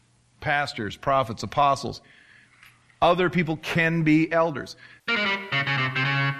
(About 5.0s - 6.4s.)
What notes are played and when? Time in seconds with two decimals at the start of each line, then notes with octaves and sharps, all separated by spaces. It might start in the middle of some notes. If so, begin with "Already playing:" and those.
5.08 A#3
5.16 G#3
5.26 G3
5.52 C#3
5.67 C#3
5.78 C3
5.96 C3
6.05 C#3